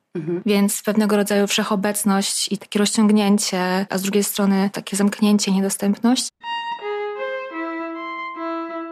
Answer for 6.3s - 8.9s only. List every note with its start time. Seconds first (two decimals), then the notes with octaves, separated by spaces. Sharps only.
6.43 A#5
6.82 G#4
7.17 C5
7.53 E4
7.96 C6
8.36 E4